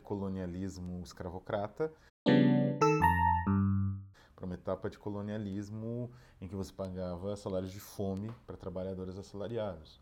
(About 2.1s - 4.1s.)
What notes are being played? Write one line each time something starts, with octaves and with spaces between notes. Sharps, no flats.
C#3 F3 G3 B3 C#4 D4
D#3 A4 E6
F2 A5 A#5
G2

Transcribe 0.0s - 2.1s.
colonialismo escravocrata